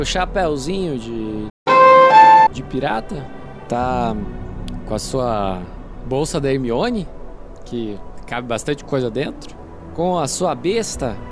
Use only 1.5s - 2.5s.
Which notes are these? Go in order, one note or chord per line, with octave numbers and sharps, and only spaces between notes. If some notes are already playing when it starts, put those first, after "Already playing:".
C5
A5